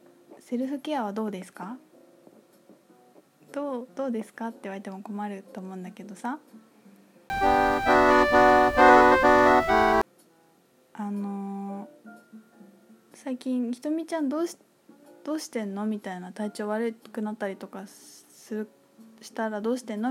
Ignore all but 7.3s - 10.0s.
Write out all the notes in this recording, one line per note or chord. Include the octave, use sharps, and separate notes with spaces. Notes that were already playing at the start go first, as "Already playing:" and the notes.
Already playing: G5
B3 D4 G4
B3 D4 F#4 E5
D5
B3 D4 F#4
B3 D4 F#4 C5
B4
A4
B4
C5
B3 D4 F#4 D5
E5
A3 E4 G4 F#5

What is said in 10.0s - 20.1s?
あのー最近ひとみちゃんどうしどうしてんの？みたいな体調悪くなったりとかするしたらどうしてんの？